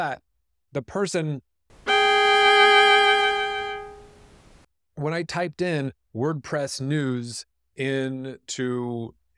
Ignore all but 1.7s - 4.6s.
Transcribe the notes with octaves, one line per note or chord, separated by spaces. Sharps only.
G#4 G5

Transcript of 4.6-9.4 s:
when I typed in WordPress news into,